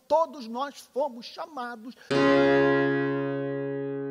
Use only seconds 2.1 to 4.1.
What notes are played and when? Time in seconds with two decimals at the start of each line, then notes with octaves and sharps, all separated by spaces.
2.11 C#3 F4